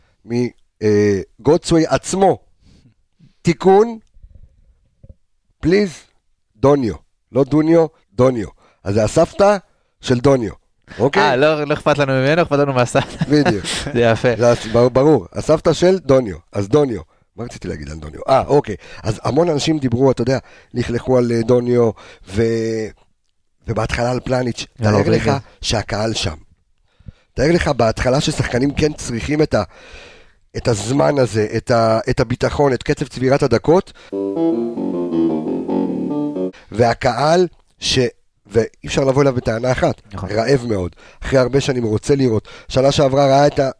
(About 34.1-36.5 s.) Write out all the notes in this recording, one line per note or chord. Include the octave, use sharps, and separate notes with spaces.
G2
E3
A#2
F#1
F2
E2
D#2
F1
F#1
D1
D3
F#2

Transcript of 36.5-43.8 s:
והקהל ש... ואי אפשר לבוא אליו בטענה אחת, נכון. רעב מאוד, אחרי הרבה שנים רוצה לראות, שנה שעברה ראה את, ה...